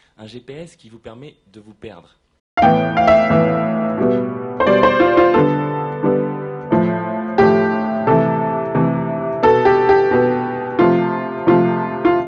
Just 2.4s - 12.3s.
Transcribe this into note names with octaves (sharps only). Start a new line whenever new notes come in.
F5
A2 E3 B3 G5
F5
E5
A2 E3 B3
B2 G3 B3
C5
B2 G3 B3 D5
C5
F4
F4
D3 G3 B3 A4
D3 G3 B3
A2 F3 A3
A2 F3 A3 G4
C3 E3 A3 A4
C3 E3 A3
B2 B3 A4
G4
G4
B2 B3
C3 F3 A3 F4
C3 F3 A3 F4
F4